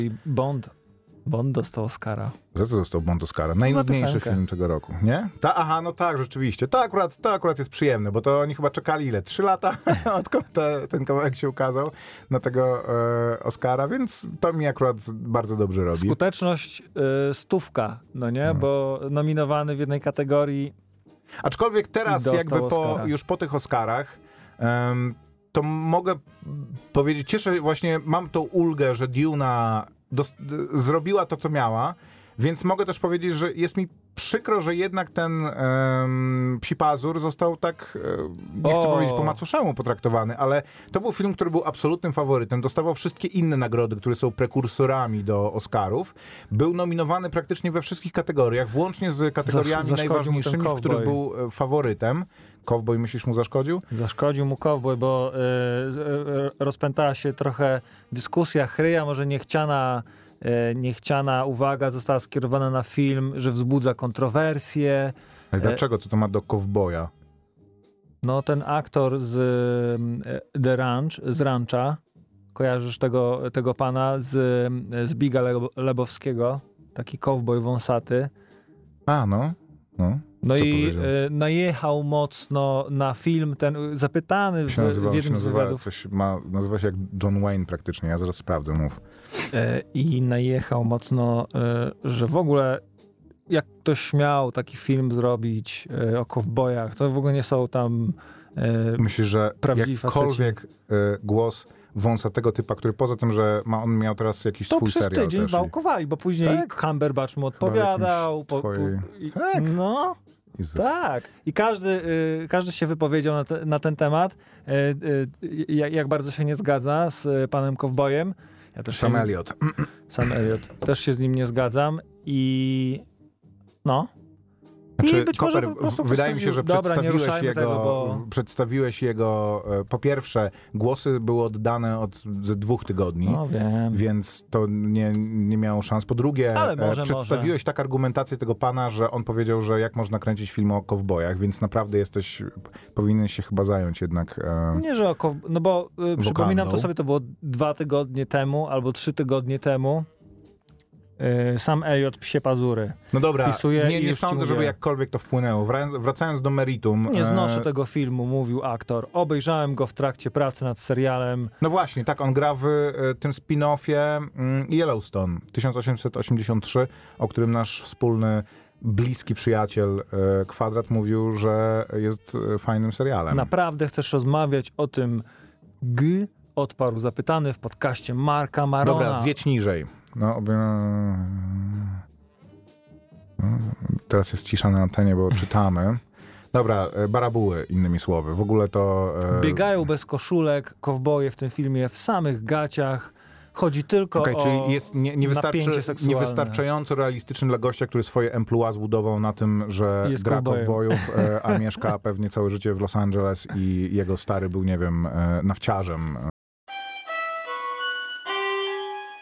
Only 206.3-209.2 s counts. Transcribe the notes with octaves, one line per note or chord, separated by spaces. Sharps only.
G5
E5
B4 C#6
F#6
G4 C6
G#5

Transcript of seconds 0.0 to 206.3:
i Bond. Bond dostał Oscara. Za co dostał Bond Oscara? Najnudniejszy film tego roku, nie? Ta, aha, no tak, rzeczywiście. To akurat, to akurat jest przyjemne, bo to oni chyba czekali ile? Trzy lata, odkąd te, ten kawałek się ukazał na tego e, Oscara, więc to mi akurat bardzo dobrze robi. Skuteczność y, stówka, no nie? No. Bo nominowany w jednej kategorii Aczkolwiek teraz jakby po, już po tych Oscarach to mogę powiedzieć, cieszę właśnie, mam tą ulgę, że Duna zrobiła to, co miała, więc mogę też powiedzieć, że jest mi przykro, że jednak ten um, Psi Pazur został tak, e, nie chcę O. powiedzieć po macoszemu potraktowany, ale to był film, który był absolutnym faworytem, dostawał wszystkie inne nagrody, które są prekursorami do Oscarów, był nominowany praktycznie we wszystkich kategoriach, włącznie z kategoriami ten najważniejszymi, w których był e, faworytem. Cowboy, myślisz, mu zaszkodził? zaszkodził mu cowboy, bo y, y, rozpętała się trochę dyskusja chryja, może niechciana, niechciana uwaga została skierowana na film, że wzbudza kontrowersje. Ale E- dlaczego? Co to ma do Cowboya? No ten aktor z y, The Ranch, z Rancha, kojarzysz tego, tego pana z, z Biga Lebo- Lebowskiego, taki cowboy wąsaty. A, no. no. No Co i powiedział? y, najechał mocno na film ten, y, zapytany w, nazywa, w jednym z wywiadów. coś ma, nazywa się jak John Wayne praktycznie, ja zaraz sprawdzę, mów. E, i najechał mocno, e, że w ogóle jak ktoś miał taki film zrobić e, o kowbojach, to w ogóle nie są tam e, Myślę, że Prawdziwi jakkolwiek y, głos wąsatego typa, który poza tym, że ma, on miał teraz jakiś to swój przez serial tydzień też. wałkowali, bo później Tak? Cumberbatch mu odpowiadał. Po, po, twojej- i, Tak. No, Jezus. tak. I każdy, y, każdy się wypowiedział na, te, na ten temat, y, y, jak, bardzo się nie zgadza z y, panem Kowbojem. Ja też Sam się, Elliot. Sam Elliot. Też się z nim nie zgadzam i no, Znaczy, I być może Koper, po prostu wydaje mi się, że Dobra, przedstawiłeś, jego, tego, bo- przedstawiłeś jego, e, po pierwsze, głosy były oddane od ze dwóch tygodni. no. Więc to nie, nie miało szans. Po drugie, Ale może, e, przedstawiłeś tak argumentację tego pana, że on powiedział, że jak można kręcić film o kowbojach, więc naprawdę jesteś, powinieneś się chyba zająć jednak. E, Nie, że oko, no bo y, przypominam to sobie, to było dwa tygodnie temu albo trzy tygodnie temu. Y, sam Elliot psie pazury. no dobra, nie, nie sądzę, żeby jakkolwiek to wpłynęło. Wra- Wracając do meritum. Nie e, znoszę tego filmu, mówił aktor. Obejrzałem go w trakcie pracy nad serialem. No właśnie, tak, on gra w e, tym spin-offie mm, Yellowstone 1883, o którym nasz wspólny, bliski przyjaciel e, Kwadrat mówił, że jest e, fajnym serialem. Naprawdę chcesz rozmawiać o tym G? Odparł zapytany w podcaście Marka Marona. Dobra, zjedź niżej. No, oby... no, teraz jest cisza na antenie, bo czytamy. Dobra, e, barabuły, innymi słowy. W ogóle to... E... Biegają bez koszulek, kowboje w tym filmie w samych gaciach Chodzi tylko Okej, o czyli jest nie, niewystarczy, napięcie seksualne. niewystarczająco realistyczny dla gościa, który swoje emploi zbudował na tym, że Jest gra kowbojów, e, a mieszka pewnie całe życie w Los Angeles i jego stary był, nie wiem, e, nawciarzem.